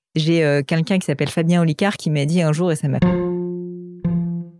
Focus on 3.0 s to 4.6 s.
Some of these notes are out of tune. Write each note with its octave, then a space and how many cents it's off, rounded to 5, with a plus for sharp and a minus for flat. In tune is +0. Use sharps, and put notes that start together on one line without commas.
F3 +20
F3 -30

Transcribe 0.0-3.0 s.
J'ai euh, quelqu'un qui s'appelle Fabien Olicard qui m'a dit un jour, et ça m'a